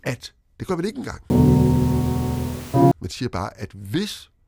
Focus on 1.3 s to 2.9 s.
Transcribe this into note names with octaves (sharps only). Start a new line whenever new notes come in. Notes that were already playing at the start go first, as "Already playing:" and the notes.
Already playing: E1 D2 D3 F#3
C#3 F3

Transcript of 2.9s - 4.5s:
Man siger bare, at hvis